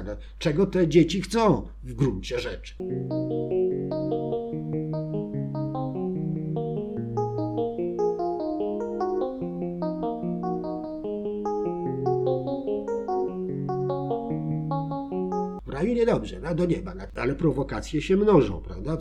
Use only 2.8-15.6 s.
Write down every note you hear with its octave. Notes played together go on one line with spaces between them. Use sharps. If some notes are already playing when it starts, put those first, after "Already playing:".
Already playing: F#3 A#3
C3
D#4
A#3
F#3
C#3
D#4
A#3
A#3
D#3
D#3
D#4
G#3
C#3
D#4
C4
F#3
D#3
D#3
A#3
G#3
A#2
G#4
D#4
A#3
F3
G#4
F4
D#4
G#3
A#4
F#4
C4
F3
F3
D#4
A#3
F3
F#4
D#4
D#4
G#3
G#3
G#4
F3
C3
F#4
C4
C#4
G#3
A#4
F#4
F#3
C#3
F#4
C#4
A#3
D#3
D#3
C#4
C#4
F#3
G#4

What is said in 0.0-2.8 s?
No, czego te dzieci chcą w gruncie rzeczy?